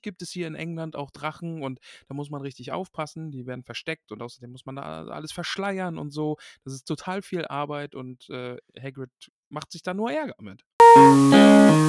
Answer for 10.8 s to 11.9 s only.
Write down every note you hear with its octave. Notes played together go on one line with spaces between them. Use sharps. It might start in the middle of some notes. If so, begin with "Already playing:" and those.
Already playing: A#4
C#3
G#3 C#4
D#3